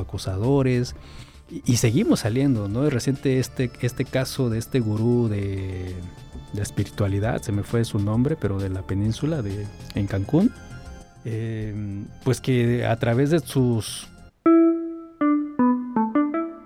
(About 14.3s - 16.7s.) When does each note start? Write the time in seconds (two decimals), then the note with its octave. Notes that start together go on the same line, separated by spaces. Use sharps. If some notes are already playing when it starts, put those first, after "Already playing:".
14.46 E4
15.21 D4
15.59 B3
15.96 A3
16.15 D4
16.34 E4